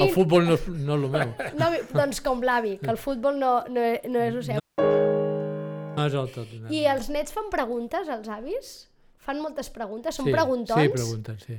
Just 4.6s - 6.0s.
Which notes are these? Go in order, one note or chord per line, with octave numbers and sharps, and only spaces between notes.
D#3 G#3 C#5